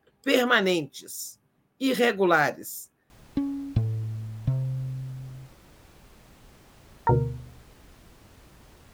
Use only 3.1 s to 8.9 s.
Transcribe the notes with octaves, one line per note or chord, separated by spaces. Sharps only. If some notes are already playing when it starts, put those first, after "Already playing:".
C#4
A2
C3
D2 B2 A#4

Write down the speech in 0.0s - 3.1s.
permanentes, irregulares,